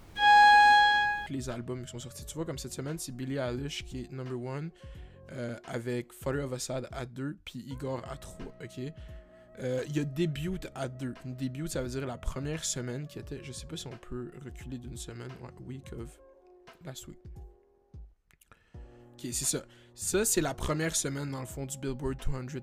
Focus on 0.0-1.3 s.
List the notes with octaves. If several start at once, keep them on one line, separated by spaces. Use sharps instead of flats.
G#5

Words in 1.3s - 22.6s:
les albums qui sont sortis. Tu vois, comme cette semaine, c'est Billie Eilish qui est number one, euh, avec Father of Assad à 2, puis Igor à 3, ok? Euh, Il y a Debut à 2. Une début, ça veut dire la première semaine qui était, je sais pas si on peut reculer d'une semaine, ouais, week of last week. Ok, c'est ça. Ça, c'est la première semaine dans le fond du Billboard 200.